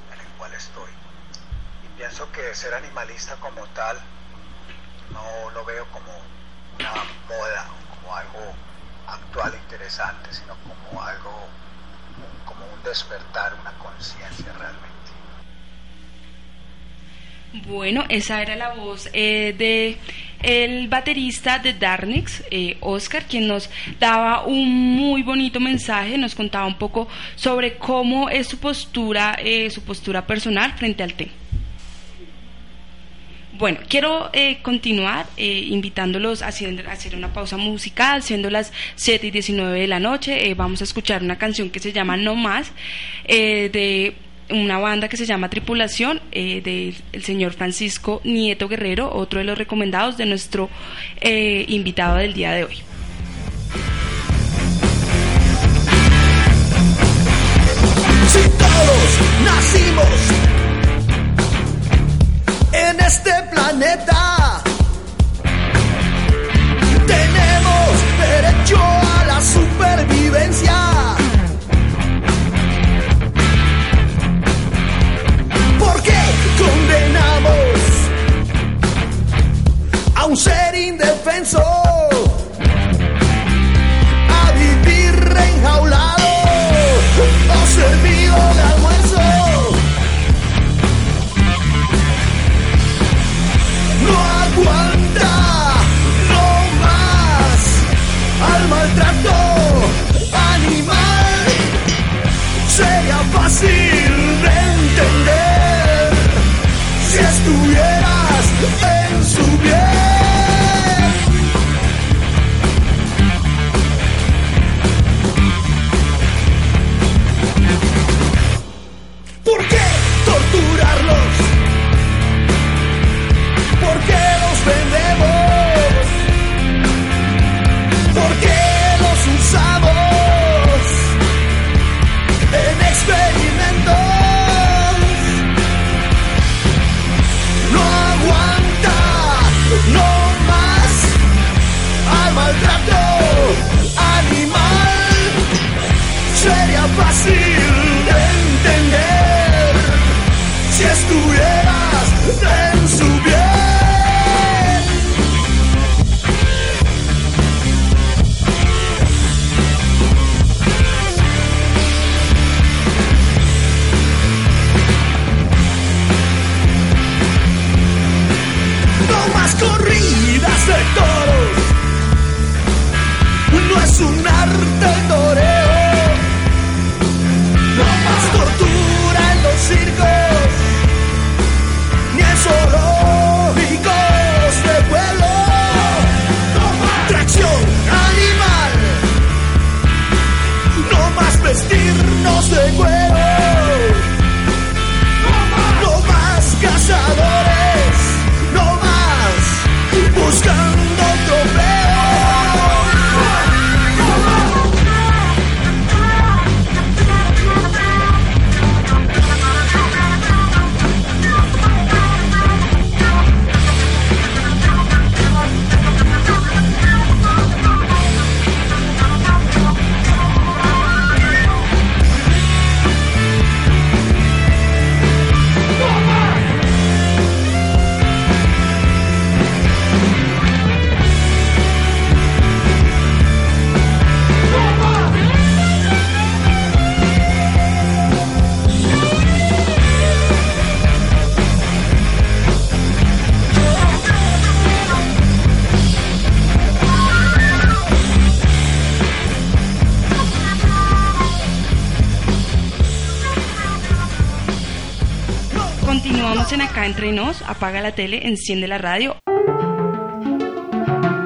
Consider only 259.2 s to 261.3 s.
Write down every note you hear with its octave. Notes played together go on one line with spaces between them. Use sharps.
G4
G#4
D3 A4
F3
F3 G#4
A3
A3
C#4
F4
F#4 A4
F4
A3 F#4
F4
C#3 F#4
F3 F4